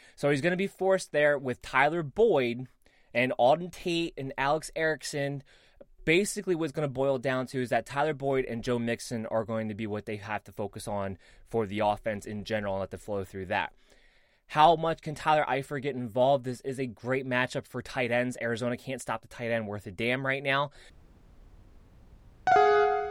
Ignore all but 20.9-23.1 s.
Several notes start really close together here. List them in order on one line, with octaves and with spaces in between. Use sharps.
F#5 F5 G#4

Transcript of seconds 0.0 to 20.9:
So he's going to be forced there with Tyler Boyd and Auden Tate and Alex Erickson. Basically, what's going to boil down to is that Tyler Boyd and Joe Mixon are going to be what they have to focus on for the offense in general and let the flow through that. How much can Tyler Eifert get involved? This is a great matchup for tight ends. Arizona can't stop the tight end worth a damn right now.